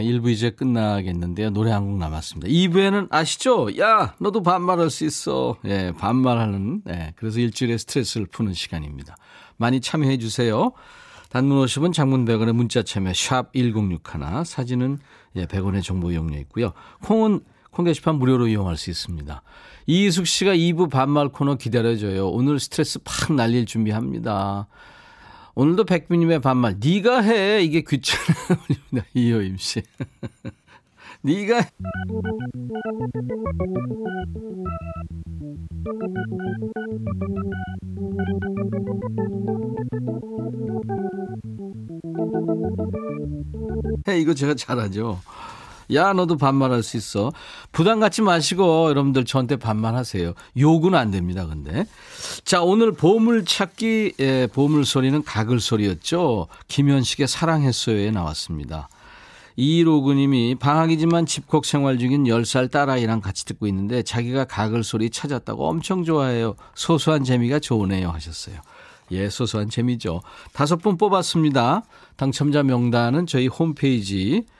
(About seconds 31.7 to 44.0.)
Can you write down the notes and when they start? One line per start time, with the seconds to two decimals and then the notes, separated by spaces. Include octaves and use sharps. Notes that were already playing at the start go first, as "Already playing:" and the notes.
31.80 F#2 E5
31.94 F#2 F#5
32.09 A3
32.24 A3 F#5
32.39 B2 F#5
32.54 B2
32.70 A3
32.75 F#5
32.85 A3 E5
33.00 B2 A4
33.14 B2 A4
33.29 A3 B4
33.46 E2 C#5
33.60 F#3 C#5
33.75 B2 D5
33.90 A3
34.05 F#3 F#5
34.21 E2
34.35 A3
34.50 F#3
34.65 E2 E5
34.81 E2
34.96 E2
35.10 E2
35.26 E2
35.41 D3
35.56 E2
35.71 E2
35.85 A3 D5
36.01 F#3 E5
36.16 A2 F#5
36.32 F#3
36.39 F#5
36.46 A2 G5
36.62 A3
36.76 A3 F#5
36.91 A2
37.07 F#2 D5
37.21 G3 D5
37.36 F#2 E5
37.52 F#2 F#5
37.67 F#2
37.82 F#2
37.97 G3
38.12 F#2
38.19 F#5
38.26 G3 G5
38.42 G3 F#5
38.57 A2 D5
38.72 G3 C#5
38.87 A2 B4
39.02 A2 B4
39.18 G3 A4
39.33 A2
39.48 A3 G4
39.63 B2
39.77 B2 A4
39.92 B2 A4
40.07 A3 E4
40.22 A3
40.38 B2 E4
40.53 A3
40.67 A2 F#4
40.83 A2
40.89 G4
40.98 G3 F#4
41.13 G3
41.28 A2
41.44 A2
41.59 G3
41.74 A2
41.89 E3
42.04 E3
42.15 F#4
42.18 A3 E4
42.33 E3 F#4
42.48 A3 E4
42.64 F#2 F#4
42.78 A3 E4
42.93 A3 D5
43.09 D3
43.24 D2
43.39 D2
43.54 A3
43.69 D2 F#4
43.84 A3 G4